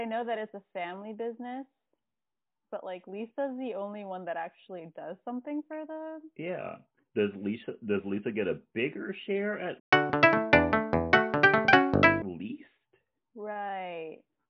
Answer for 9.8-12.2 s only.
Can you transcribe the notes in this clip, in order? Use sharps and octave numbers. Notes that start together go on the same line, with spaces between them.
D3 F#4 F#5
D3
E4 E5
A3
E2 D4 D5
A3
E2
A3 F#4 F#5
D3
G4 G5
A3
G5
C#4 F#4 F#5
G1
E4 E5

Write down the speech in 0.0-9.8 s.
I know that it's a family business, but like Lisa's the only one that actually does something for them. Yeah. Does Lisa does Lisa get a bigger share at